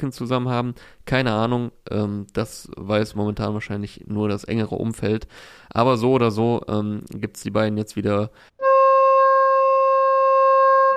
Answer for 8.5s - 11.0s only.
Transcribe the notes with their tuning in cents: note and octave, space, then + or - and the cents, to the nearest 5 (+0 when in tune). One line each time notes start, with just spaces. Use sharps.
C5 +40